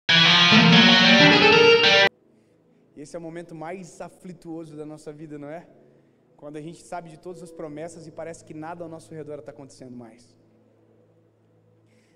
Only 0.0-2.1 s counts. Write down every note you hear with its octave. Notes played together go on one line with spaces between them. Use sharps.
E3
F3
A3
A#3
F#3
F#3
G3
D4
G#4
A4
A#4
G3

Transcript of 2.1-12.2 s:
E esse é o momento mais aflituoso da nossa vida, não é? Quando a gente sabe de todas as promessas e parece que nada ao nosso redor está acontecendo mais.